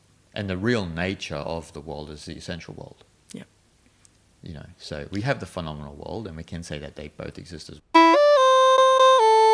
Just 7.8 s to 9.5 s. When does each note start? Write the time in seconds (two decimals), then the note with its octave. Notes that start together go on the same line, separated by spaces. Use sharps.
7.95 E4
8.15 D5
8.37 C5
8.78 C5
8.99 C5
9.19 A4